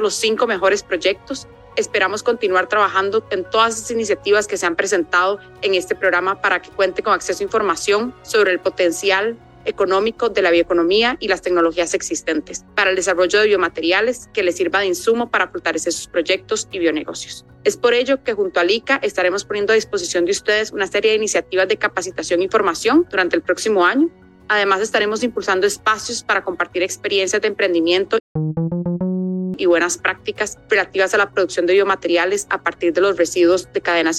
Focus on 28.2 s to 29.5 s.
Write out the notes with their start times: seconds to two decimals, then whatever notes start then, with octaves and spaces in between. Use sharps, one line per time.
28.35 D#3
28.57 E3
28.72 F3
28.86 F3
29.01 F#3